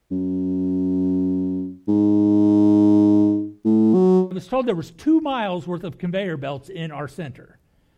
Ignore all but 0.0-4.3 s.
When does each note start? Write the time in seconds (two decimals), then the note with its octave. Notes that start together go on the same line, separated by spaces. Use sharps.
0.11 F#2
1.88 G#2
3.64 A2
3.94 F#3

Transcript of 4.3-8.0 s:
was told there was two miles worth of conveyor belts in our center.